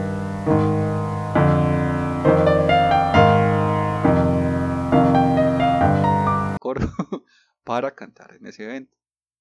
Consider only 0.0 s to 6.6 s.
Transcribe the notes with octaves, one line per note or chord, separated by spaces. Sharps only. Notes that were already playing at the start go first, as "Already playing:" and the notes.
Already playing: G2 D#3
G#2 D#3
F2 D3
F2 D#3 C5
D5
F5
G5
G#2 D#3 F5
F2 C3 D#3
F2 C3 D#3 F5
G5
D#5
F5
G2 D3 G5
A#5
D6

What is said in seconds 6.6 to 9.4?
coro para cantar en ese evento.